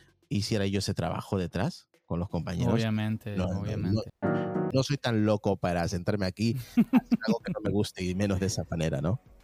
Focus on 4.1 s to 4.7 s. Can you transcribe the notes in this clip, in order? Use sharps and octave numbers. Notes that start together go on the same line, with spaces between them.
D#3 F#3 A#3 D4
D#3 F#3